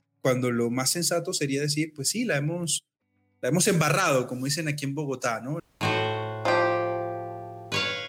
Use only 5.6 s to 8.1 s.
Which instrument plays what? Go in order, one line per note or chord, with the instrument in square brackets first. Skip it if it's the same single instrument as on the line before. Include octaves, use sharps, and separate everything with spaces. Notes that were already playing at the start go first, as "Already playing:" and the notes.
[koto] A2 F#4 C5
[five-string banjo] F3 G4
[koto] B4 C#5 F5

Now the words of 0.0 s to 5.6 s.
cuando lo más sensato sería decir, pues sí, la hemos, la hemos embarrado, como dicen aquí en Bogotá, ¿no?